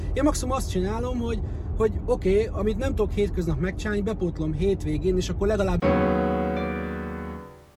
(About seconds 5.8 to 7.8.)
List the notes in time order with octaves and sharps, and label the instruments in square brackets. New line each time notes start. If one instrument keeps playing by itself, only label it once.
[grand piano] D#2 C#3 F#3 B3 [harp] C#5
[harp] D5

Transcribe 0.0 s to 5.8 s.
Én maximum azt csinálom, hogy, hogy oké, okay, amit nem tudok hétköznap megcsinálni, bepótlom hétvégén, és akkor legalább